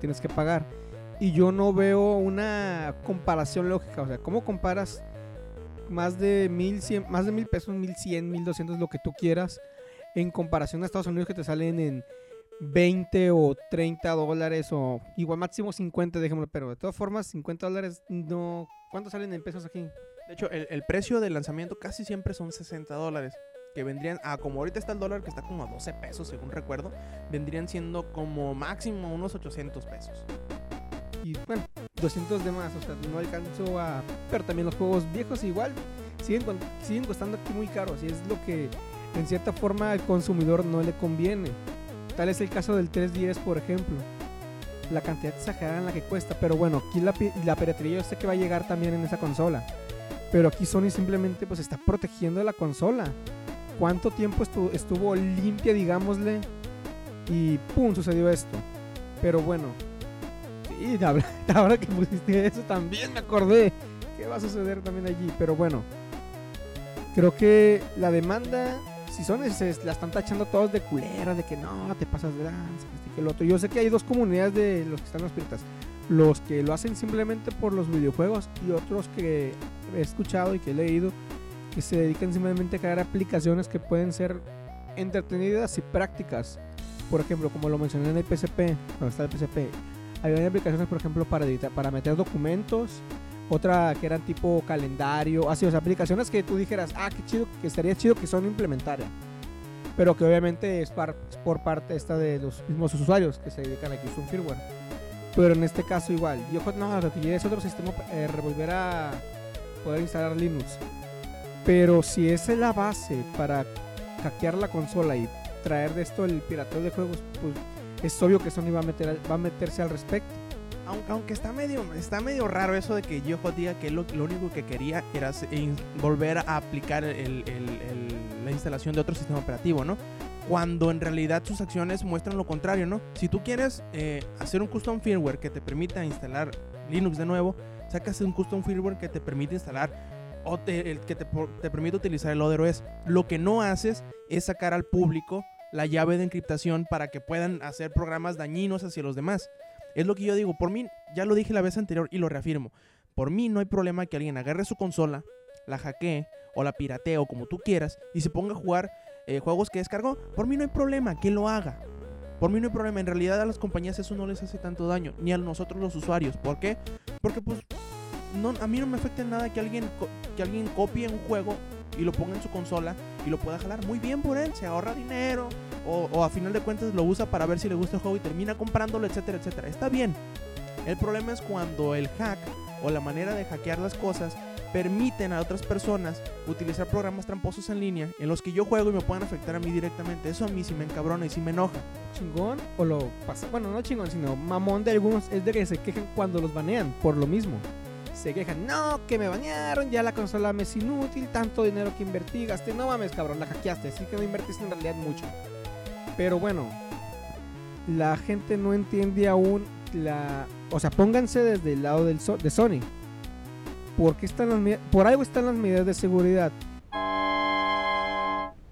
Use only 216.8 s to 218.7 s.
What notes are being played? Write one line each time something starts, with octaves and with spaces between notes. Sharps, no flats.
G2 D4 E5 G#5 C6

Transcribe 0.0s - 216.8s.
tienes que pagar. Y yo no veo una comparación lógica. O sea, ¿cómo comparas más de mil, más de mil pesos, mil cien, mil doscientos, lo que tú quieras, en comparación a Estados Unidos que te salen en 20 o 30 dólares o igual máximo 50, dejémoslo, pero de todas formas 50 dólares no... ¿Cuánto salen en pesos aquí? De hecho, el, el precio del lanzamiento casi siempre son 60 dólares. Que vendrían, a como ahorita está el dólar, que está como a 12 pesos, según recuerdo, vendrían siendo como máximo unos 800 pesos. Y bueno, 200 de más, o sea, no alcanzo a... Pero también los juegos viejos igual siguen, siguen costando aquí muy caros y es lo que en cierta forma al consumidor no le conviene. Tal es el caso del 310, por ejemplo. La cantidad exagerada en la que cuesta, pero bueno, aquí la, la piratería yo sé que va a llegar también en esa consola. Pero aquí Sony simplemente pues está protegiendo la consola. ¿Cuánto tiempo estu- estuvo limpia, digámosle? Y ¡pum! sucedió esto. Pero bueno, Sí, ahora, que pusiste eso también me acordé que va a suceder también allí. Pero bueno, creo que la demanda, si son se la están tachando todos de culera, de que no, te pasas de lanza, que este, que el otro. Yo sé que hay dos comunidades de los que están los piratas. Los que lo hacen simplemente por los videojuegos y otros que he escuchado y que he leído que se dedican simplemente a crear aplicaciones que pueden ser entretenidas y prácticas. Por ejemplo, como lo mencioné en el PSP, cuando está el PSP, había aplicaciones, por ejemplo, para editar, para meter documentos. Otra que eran tipo calendario. Así, o sea, aplicaciones que tú dijeras, ah, qué chido, que estaría chido que son implementaran. Pero que obviamente es, par- es por parte esta de los mismos usuarios que se dedican a que usen firmware. Pero en este caso igual. Yo no, lo que es otro sistema, eh, volver a poder instalar Linux. Pero si esa es la base para hackear la consola y traer de esto el pirateo de juegos, pues es obvio que Sony va a, meter, va a meterse al respecto. Aunque, aunque está medio está medio raro eso de que GeoHot diga que lo, lo único que quería era in- volver a aplicar el- el- el- la instalación de otro sistema operativo, ¿no? Cuando en realidad sus acciones muestran lo contrario, ¿no? Si tú quieres eh, hacer un custom firmware que te permita instalar Linux de nuevo, sacas un custom firmware que te permite instalar o te- el que te, te permite utilizar el Other OS. Lo que no haces es sacar al público la llave de encriptación para que puedan hacer programas dañinos hacia los demás. Es lo que yo digo. Por mí, ya lo dije la vez anterior y lo reafirmo. Por mí no hay problema que alguien agarre su consola, la hackee o la piratee o como tú quieras y se ponga a jugar eh, juegos que descargó. Por mí no hay problema que lo haga. Por mí no hay problema. En realidad a las compañías eso no les hace tanto daño. Ni a nosotros los usuarios. ¿Por qué? Porque pues no, a mí no me afecta en nada que alguien, que alguien copie un juego y lo ponga en su consola y lo pueda jalar. Muy bien por él. Se ahorra dinero. O, o a final de cuentas lo usa para ver si le gusta el juego y termina comprándolo, etcétera, etcétera. Está bien. El problema es cuando el hack o la manera de hackear las cosas permiten a otras personas utilizar programas tramposos en línea en los que yo juego y me puedan afectar a mí directamente. Eso a mí sí me encabrona y sí me enoja. Chingón o lo pasa, bueno, no chingón, sino mamón de algunos es de que se quejan cuando los banean por lo mismo. Se quejan, no, que me banearon, ya la consola me es inútil, tanto dinero que invertí, gasté, no mames, cabrón, la hackeaste, así que no invertiste en realidad mucho. Pero bueno, la gente no entiende aún la, o sea, pónganse desde el lado del so- de Sony. Porque están las, por algo están las medidas de seguridad.